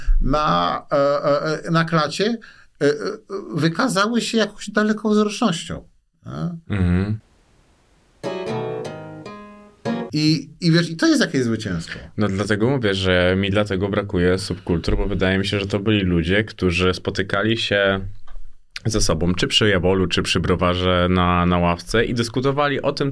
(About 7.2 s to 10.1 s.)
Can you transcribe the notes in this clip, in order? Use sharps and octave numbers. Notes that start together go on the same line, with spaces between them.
F#3 G3 E4 G#4
B2 D#3 E3 A3
G#2 D#3
G#3
E3 F#3 A#3 C#4 G#4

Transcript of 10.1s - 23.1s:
I, I wiesz, i to jest jakieś zwycięstwo. No dlatego mówię, że mi dlatego brakuje subkultur, bo wydaje mi się, że to byli ludzie, którzy spotykali się ze sobą, czy przy Jawolu, czy przy browarze na, na ławce i dyskutowali o tym,